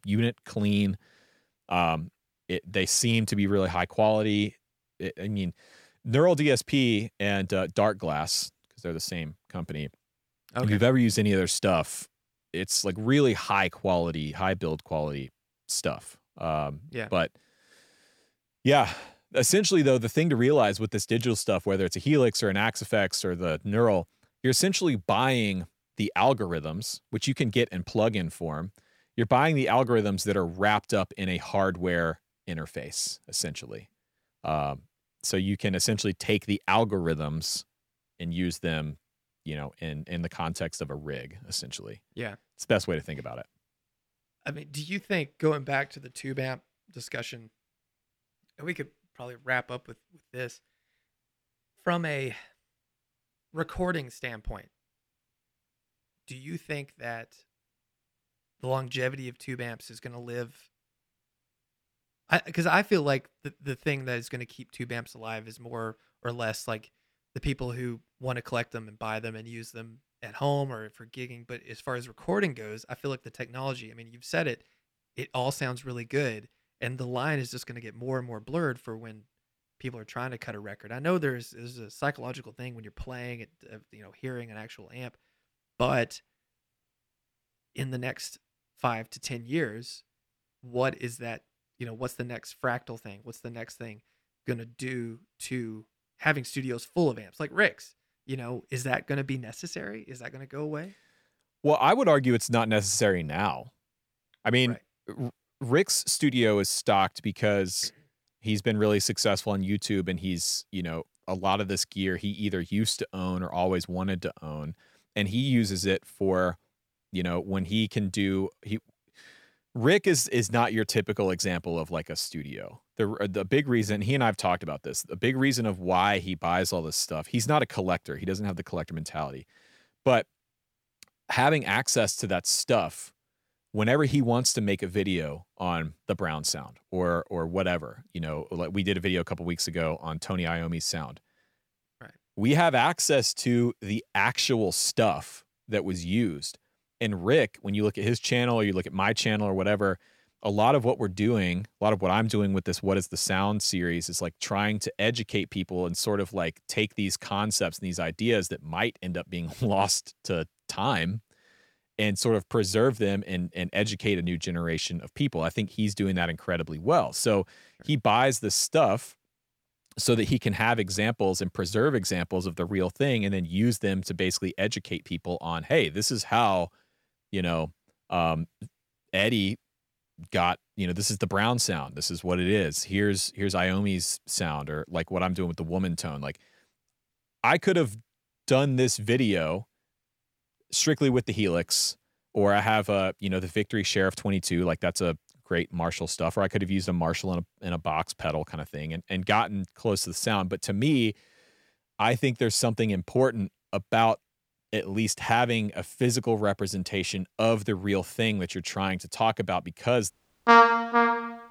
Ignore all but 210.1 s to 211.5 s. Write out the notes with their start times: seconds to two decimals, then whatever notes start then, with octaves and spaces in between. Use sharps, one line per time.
210.48 A#3
210.94 A#3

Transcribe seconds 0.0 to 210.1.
unit clean. Um, it they seem to be really high quality. It, I mean, Neural DSP and uh, Darkglass because they're the same company. If you've ever used any of their stuff, it's like really high quality, high build quality stuff. Um, Yeah. But yeah, essentially though, the thing to realize with this digital stuff, whether it's a Helix or an Axe-Fx or the Neural, you're essentially buying the algorithms, which you can get in plug-in form. You're buying the algorithms that are wrapped up in a hardware interface, essentially. Um, so you can essentially take the algorithms and use them, you know, in in the context of a rig, essentially. Yeah. It's the best way to think about it. I mean, do you think going back to the tube amp discussion, and we could probably wrap up with, with this from a recording standpoint? Do you think that the longevity of tube amps is going to live? Because I, feel like the, the thing that is going to keep tube amps alive is more or less like the people who want to collect them and buy them and use them at home or for gigging. But as far as recording goes, I feel like the technology, I mean, you've said it, it all sounds really good. And the line is just going to get more and more blurred for when people are trying to cut a record. I know there's, there's a psychological thing when you're playing it, uh, you know, hearing an actual amp, but in the next five to 10 years, what is that, you know, what's the next fractal thing? What's the next thing going to do to having studios full of amps like Rick's? You know, is that going to be necessary? Is that going to go away? Well, I would argue it's not necessary now. I mean, Right. Rick's studio is stocked because he's been really successful on YouTube and he's, you know, a lot of this gear he either used to own or always wanted to own, and he uses it for, you know, when he can do he. Rick is is not your typical example of like a studio. The uh, the big reason he and I've talked about this. The big reason of why he buys all this stuff. He's not a collector. He doesn't have the collector mentality, but having access to that stuff whenever he wants to make a video on the Brown sound or or whatever, you know, like we did a video a couple weeks ago on Tony Iommi's sound. Right. We have access to the actual stuff that was used. And Rick, when you look at his channel or you look at my channel or whatever, a lot of what we're doing, a lot of what I'm doing with this What is the Sound series is like trying to educate people and sort of like take these concepts and these ideas that might end up being lost to time and sort of preserve them and, and educate a new generation of people. I think he's doing that incredibly well. So he buys this stuff so that he can have examples and preserve examples of the real thing and then use them to basically educate people on, hey, this is how, you know, um, Eddie got, you know, this is the brown sound. This is what it is. Here's here's Iommi's sound or like what I'm doing with the woman tone. Like I could have done this video strictly with the Helix, or I have a you know the Victory Sheriff 22, like that's a great Marshall stuff, or I could have used a Marshall in a, in a box pedal kind of thing and, and gotten close to the sound. But to me, I think there's something important about at least having a physical representation of the real thing that you're trying to talk about because